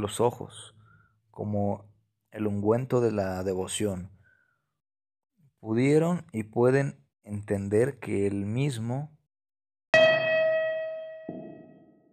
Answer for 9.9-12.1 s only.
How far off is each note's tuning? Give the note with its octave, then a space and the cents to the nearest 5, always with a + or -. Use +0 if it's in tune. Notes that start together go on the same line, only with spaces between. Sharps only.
D#5 +45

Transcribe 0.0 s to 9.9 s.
los ojos como el ungüento de la devoción, pudieron y pueden entender que el mismo